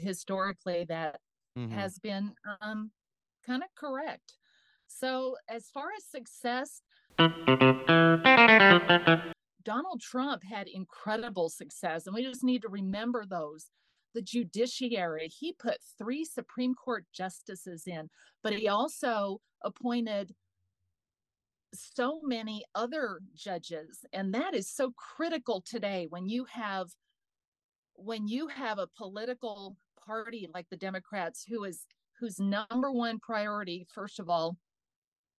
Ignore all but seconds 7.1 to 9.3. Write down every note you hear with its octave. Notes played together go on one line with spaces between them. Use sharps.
E3
C3
C3
E3
C4
A#3
A3
G3
F3
F3
E3